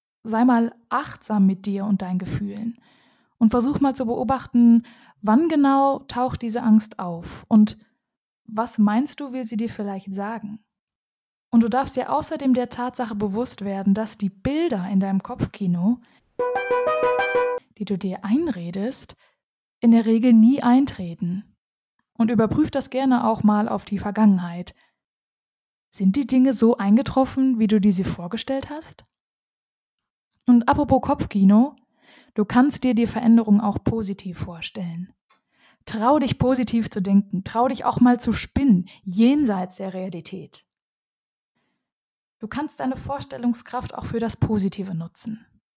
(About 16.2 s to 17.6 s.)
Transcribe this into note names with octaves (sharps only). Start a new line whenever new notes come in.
B4
G5
B4
D#5
B4
G5
B4